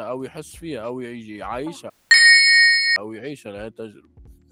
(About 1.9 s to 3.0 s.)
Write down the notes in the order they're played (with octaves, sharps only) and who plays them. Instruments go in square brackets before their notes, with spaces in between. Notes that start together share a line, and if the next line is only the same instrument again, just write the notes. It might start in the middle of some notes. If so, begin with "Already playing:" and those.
[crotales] A#6 C#7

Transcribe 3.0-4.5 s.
أو يعيشها لهي التجربة.